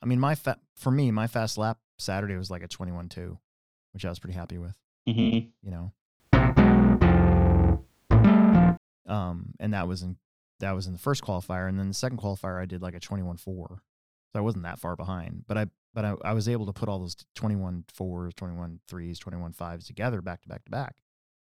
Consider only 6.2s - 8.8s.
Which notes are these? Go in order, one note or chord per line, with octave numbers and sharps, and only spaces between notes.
A#1 C3
B1 B2 F#3 G#3
C2 F2 F3
A#1 A2
G3 A3
D#1 F3